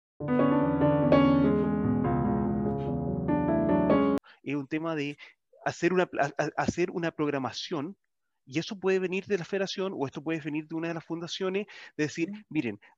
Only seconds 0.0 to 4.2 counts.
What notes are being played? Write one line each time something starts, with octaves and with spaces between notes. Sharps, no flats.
D3
B3
D3 C#4
D4
E2
D3 D4
E2
C#4
E2
G#3
G#3
B2
C#2
C#2
C#2
C#3
E2
F#3
E2 D4
A3 E4
F#3 D4
G#3 C#4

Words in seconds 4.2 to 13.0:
es un tema de hacer una, hacer una programación y eso puede venir de la federación o esto puede venir de una de las fundaciones, de decir, miren,